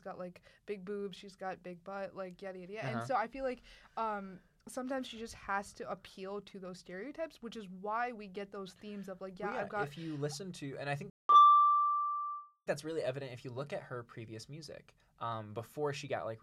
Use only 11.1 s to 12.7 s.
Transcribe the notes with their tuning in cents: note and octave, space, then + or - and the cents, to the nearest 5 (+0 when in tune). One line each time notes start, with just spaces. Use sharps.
D6 -5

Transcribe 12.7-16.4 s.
that's really evident if you look at her previous music um, before she got like